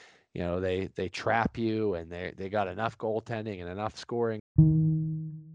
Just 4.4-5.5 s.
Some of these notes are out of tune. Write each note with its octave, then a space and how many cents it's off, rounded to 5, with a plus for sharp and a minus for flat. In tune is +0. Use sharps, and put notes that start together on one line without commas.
D#3 +25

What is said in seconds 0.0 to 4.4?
you know, they they trap you, and they they got enough goaltending and enough scoring.